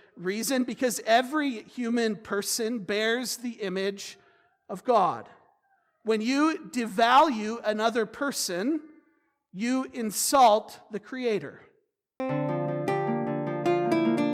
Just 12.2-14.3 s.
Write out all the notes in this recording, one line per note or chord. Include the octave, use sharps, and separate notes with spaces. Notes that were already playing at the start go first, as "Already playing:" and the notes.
Already playing: C4
D3
F3
F3
D3 G4
A#3
D3
F3
F3 F4
A#3
E4
A#3
D4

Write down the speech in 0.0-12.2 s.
reason because every human person bears the image of God. When you devalue another person, you insult the Creator.